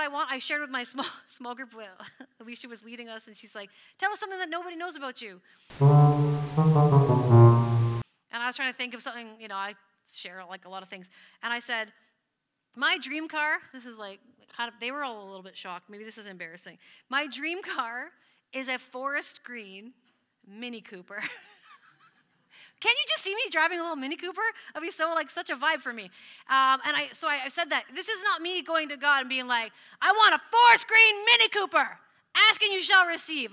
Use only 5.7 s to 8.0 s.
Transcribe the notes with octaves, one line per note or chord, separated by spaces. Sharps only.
C#3
D3
D#3
D3
C#3
B2
A#2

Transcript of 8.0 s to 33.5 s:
And I was trying to think of something, you know, I share like a lot of things. And I said, my dream car, this is like, kind of, they were all a little bit shocked. Maybe this is embarrassing. My dream car is a forest green Mini Cooper. Can't you just see me driving a little Mini Cooper? That'd be so like such a vibe for me. Um, and I so I, I said that this is not me going to God and being like, I want a forest green Mini Cooper. Ask and you shall receive.